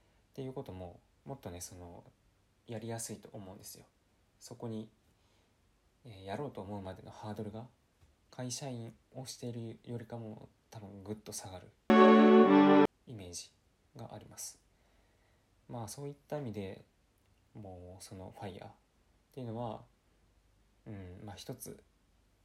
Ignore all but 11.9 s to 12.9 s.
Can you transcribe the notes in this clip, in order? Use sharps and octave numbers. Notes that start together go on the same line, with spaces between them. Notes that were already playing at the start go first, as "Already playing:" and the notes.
Already playing: A3 D4 F#4 C#5
D3 G3 D4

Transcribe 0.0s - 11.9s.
ていうことももっとねそのやりやすいと思うんですよ。そこに、え、やろうと思うまでのハードルが会社員をしているよりかも多分ぐっと下がる